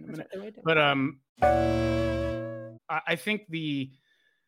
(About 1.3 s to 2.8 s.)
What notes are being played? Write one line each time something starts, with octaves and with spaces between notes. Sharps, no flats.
D2 A#2 E4 C#5 D5 F#5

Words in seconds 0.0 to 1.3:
a minute. But um,